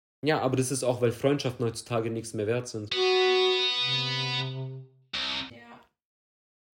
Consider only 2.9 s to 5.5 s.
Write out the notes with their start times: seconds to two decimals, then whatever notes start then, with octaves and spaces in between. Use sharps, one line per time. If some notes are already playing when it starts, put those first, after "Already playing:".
2.92 B3 F#4
3.78 C3
5.15 C2